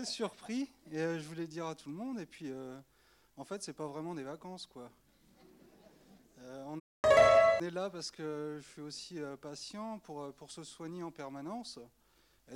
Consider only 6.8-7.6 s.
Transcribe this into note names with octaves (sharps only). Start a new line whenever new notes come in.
D#5
C#5
E5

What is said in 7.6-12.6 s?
est là parce que je suis aussi patient pour, pour se soigner en permanence. Et